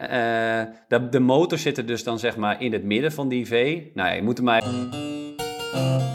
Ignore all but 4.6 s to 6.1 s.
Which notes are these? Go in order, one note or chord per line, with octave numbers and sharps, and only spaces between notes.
G#2 B2
D3
A#4 F#5 A#5
A#4
C2 E3 F3 D5
A#3